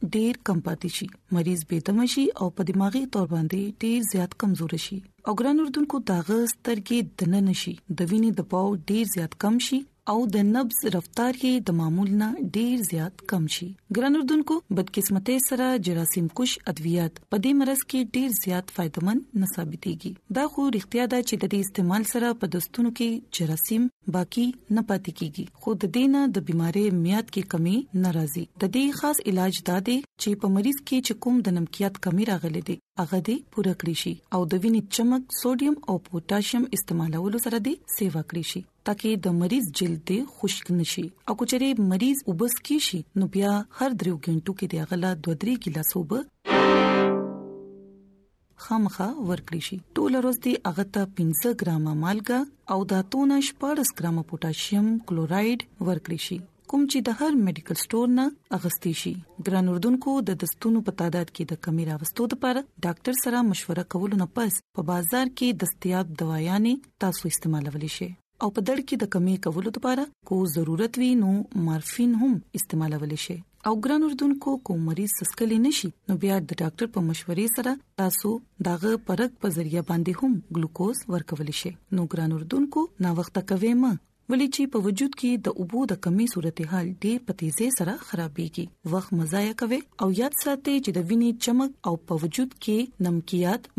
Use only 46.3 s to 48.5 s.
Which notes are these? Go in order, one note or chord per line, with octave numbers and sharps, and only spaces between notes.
D3 G3 C4 D#4 G4